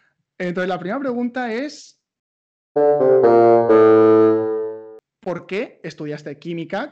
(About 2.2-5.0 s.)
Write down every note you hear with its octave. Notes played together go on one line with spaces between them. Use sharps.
D3
C3
A#2
A2